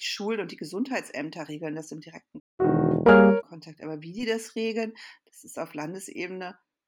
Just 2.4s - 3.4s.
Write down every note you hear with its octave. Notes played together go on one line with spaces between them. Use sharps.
E1 D#3 F#4
G3 A#3 G#4 A#4 C#5 F6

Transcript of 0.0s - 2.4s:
die Schulen und die Gesundheitsämter regeln das im direkten